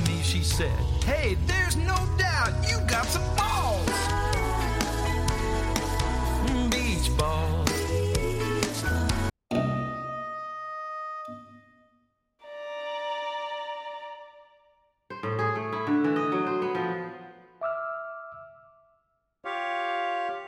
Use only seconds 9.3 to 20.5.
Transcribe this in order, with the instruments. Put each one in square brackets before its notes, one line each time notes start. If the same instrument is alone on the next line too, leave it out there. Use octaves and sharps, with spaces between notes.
[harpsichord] C2 A#2 [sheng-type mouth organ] D#5
[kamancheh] D5 A#5
[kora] C5
A2
G#4
A3
E4
D3
E3
D#5
F#3
C5
B3
F3
[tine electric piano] E5 D6 E6 F6
[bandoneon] F4 G4 C#5 F5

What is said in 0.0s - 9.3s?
me, she said, Hey, there's no doubt you got some balls. Mm, beach balls.